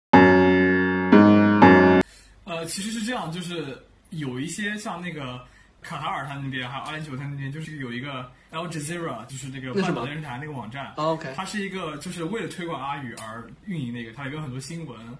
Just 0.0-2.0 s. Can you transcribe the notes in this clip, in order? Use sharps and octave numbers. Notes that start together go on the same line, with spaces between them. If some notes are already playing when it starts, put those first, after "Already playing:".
F#2
G#2
F#2